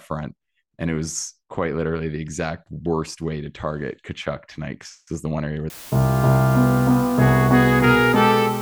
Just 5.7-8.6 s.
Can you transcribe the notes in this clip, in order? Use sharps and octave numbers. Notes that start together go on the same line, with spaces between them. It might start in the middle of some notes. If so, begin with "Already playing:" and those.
C2 F4 G4
C2
B3
B3
C2 F#4 G#4
B3 F#4 G#4
B2 G#4 A#4
G#3 G4 A4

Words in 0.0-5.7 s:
front. And it was quite literally the exact worst way to target Tkachuk tonight because this is the one area where